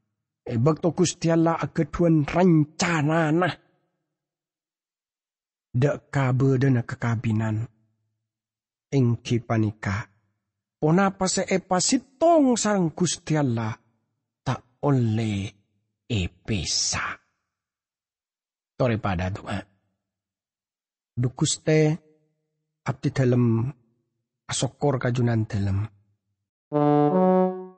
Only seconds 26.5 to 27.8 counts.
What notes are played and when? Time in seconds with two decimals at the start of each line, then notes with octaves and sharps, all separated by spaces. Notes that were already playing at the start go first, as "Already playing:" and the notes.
26.73 D3
27.11 F#3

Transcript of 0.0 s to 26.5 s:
E bakto Gusti Allah akeduan rencana nah. Dek kabe kekabinan. Engki panika. Onapa se epa sitong sarang Gusti Allah tak oleh epesa. Tore pada doa. Dukuste abdi dalam asokor kajunan dalam.